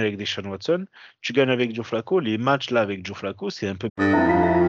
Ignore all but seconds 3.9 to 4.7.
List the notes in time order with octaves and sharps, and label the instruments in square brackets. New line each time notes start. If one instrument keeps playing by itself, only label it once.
[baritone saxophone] G2 [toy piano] A4
[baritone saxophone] F2 [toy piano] E4 E5
[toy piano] F4 F5
E4 E5